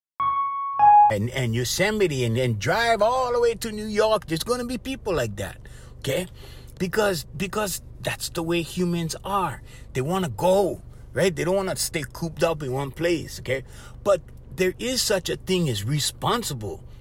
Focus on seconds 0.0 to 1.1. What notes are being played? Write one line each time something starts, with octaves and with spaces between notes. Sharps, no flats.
C#6
G#5